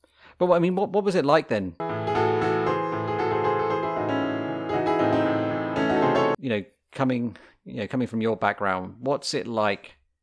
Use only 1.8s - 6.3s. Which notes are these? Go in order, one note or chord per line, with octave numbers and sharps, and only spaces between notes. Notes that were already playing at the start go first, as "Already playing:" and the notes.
Already playing: E3 E4 G#4
A2
G#4
A2 F#4 A4
E3 F#4 A4
E3 G#4 C5
A2
G#4
A2 F#4 A4
G#4 C5
E3 G#4 C5
A4
E3 G#4 C5
E4 G#4
A2 D#4 F#4
C#4 E4
A2
E3
G#4
E3 D#4 F#4
E4 G#4
A2 C4 D#4
C4 D#4
A2
E3
E3 A3 C#4
D#4 F#4
A4
C3 G#4 C5
A4 C#5